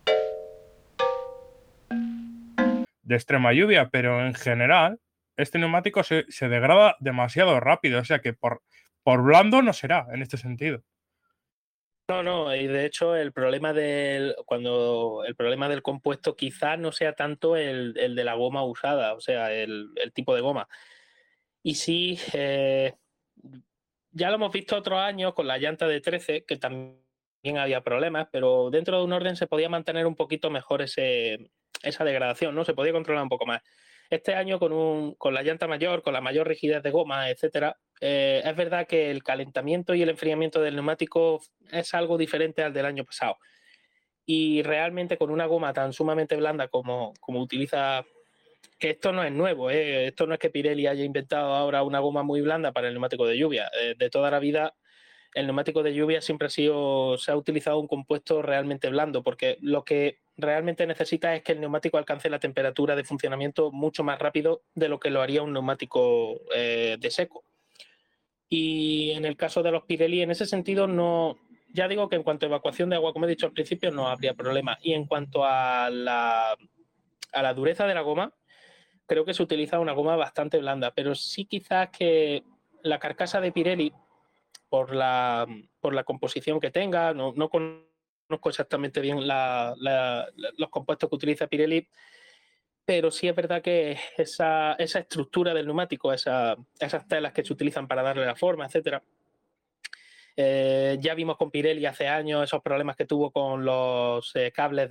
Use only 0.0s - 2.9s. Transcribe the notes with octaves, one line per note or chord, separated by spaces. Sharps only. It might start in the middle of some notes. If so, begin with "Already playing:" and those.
A4 C5 D5 D#5 F#5
B4 C5 G5 A#5 D6
A#3
G#3 A#3 B3 D#4 C5